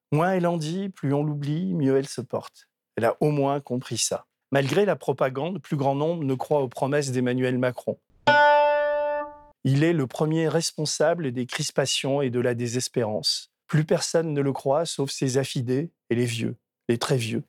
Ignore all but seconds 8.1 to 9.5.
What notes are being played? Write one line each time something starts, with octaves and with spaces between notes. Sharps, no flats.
D4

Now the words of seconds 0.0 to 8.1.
Moins elle en dit, plus on l'oublie, mieux elle se porte. Elle a au moins compris ça. Malgré la propagande, plus grand nombre ne croit aux promesses d'Emmanuel Macron.